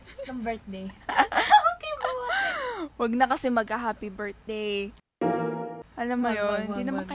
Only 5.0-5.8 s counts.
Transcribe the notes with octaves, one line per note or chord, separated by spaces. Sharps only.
E3 A#3 A#4